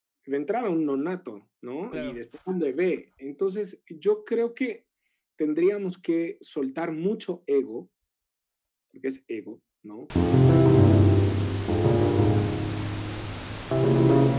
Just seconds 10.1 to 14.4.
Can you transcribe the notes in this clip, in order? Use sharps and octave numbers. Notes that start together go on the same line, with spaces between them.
F2 G#2
G#2 C3
C3 E3
G#2 C3
G2 A#2
F2 G#2
G2
F2 G#2
A#2 C#3
G2 A#2
F2 G#2
C3 E3
A#2 C#3
C3 E3
A#2 C#3
C3